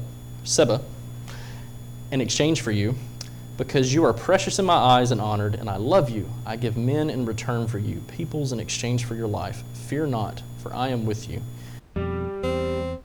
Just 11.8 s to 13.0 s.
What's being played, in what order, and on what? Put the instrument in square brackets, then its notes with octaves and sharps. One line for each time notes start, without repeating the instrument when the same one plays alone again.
[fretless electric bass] F2 B2 [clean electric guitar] G3
[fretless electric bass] E2 [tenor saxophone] C4